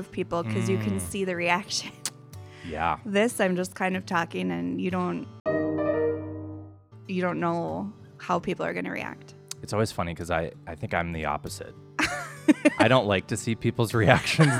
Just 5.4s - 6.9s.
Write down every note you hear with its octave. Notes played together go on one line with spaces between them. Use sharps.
G1 G2 D#3 D#5
D5
D#5
A#4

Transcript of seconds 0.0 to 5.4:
of people because mm. you can mm. see the reaction. Yeah. This I'm just kind of talking and you don't